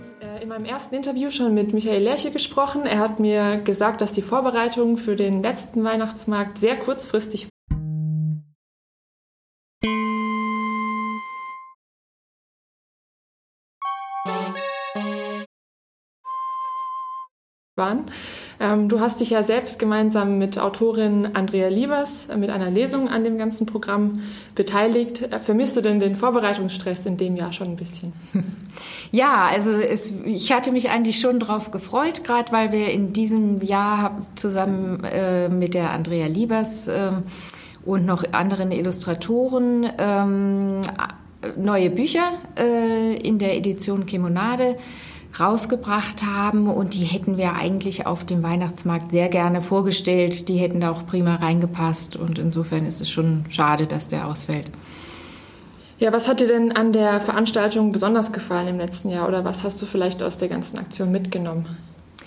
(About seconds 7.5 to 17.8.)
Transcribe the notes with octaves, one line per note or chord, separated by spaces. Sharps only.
D#3
A3 C6
G5 C#6
F#3 G3 A4
C#5 A#6 E7
G#3 C#5
C6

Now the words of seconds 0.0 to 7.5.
meinem ersten Interview schon mit Michael Lerche gesprochen. Er hat mir gesagt, dass die Vorbereitungen für den letzten Weihnachtsmarkt sehr kurzfristig